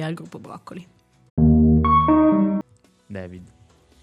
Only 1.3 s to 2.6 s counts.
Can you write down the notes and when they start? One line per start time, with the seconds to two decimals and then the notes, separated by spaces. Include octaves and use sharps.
1.38 D#2
1.85 C#6
2.08 D#4
2.32 G3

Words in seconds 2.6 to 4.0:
David.